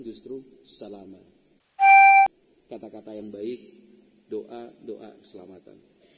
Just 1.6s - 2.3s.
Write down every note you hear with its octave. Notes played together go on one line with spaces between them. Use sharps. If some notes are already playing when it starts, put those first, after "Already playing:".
G5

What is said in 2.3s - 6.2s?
Kata-kata yang baik, doa, doa keselamatan.